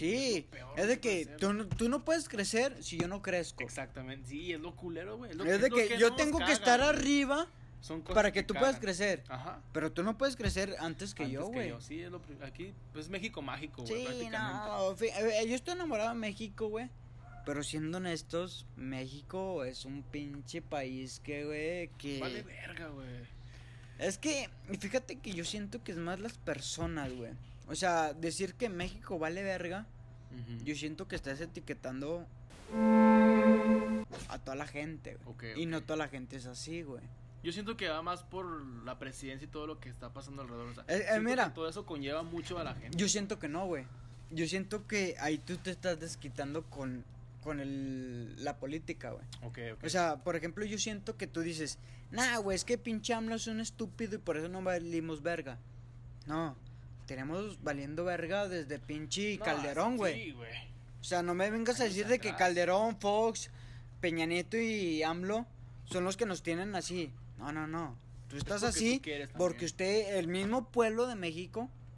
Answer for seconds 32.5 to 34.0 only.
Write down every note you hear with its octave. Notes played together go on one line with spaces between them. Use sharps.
A3 C5